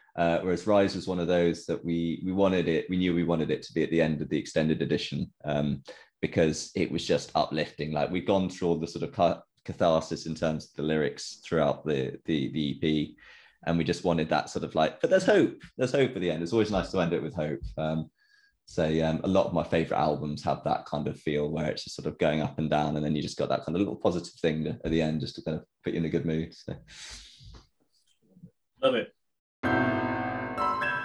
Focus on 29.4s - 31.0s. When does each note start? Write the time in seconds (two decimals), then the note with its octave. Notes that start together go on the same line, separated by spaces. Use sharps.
29.63 G#1 B2 E4 G6
30.58 B5 C6 E6
30.81 G6 G#6 E7